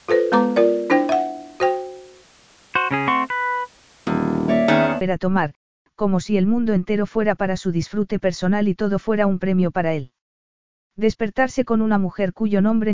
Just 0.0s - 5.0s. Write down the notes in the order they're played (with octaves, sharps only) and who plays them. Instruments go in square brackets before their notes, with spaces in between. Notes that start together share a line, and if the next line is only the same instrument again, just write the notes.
[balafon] F4 A4 B4 C5
G#3 B3 B4 A#5 D6
F4 A#4 D5
D4 E4 C5 G5
E5 F#5
F#4 C5 G5
[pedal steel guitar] F#4 C5
C#3 C#4 G#4
A3 C4 F#5 C6 C#6
B4
[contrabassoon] D#1 [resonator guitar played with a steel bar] E2
[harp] A#3 C#5 D5 [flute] E5
[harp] E2 A5 F#6 [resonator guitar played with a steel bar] D#3 C#4 G#4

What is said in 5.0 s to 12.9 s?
era tomar, como si el mundo entero fuera para su disfrute personal y todo fuera un premio para él. Despertarse con una mujer cuyo nombre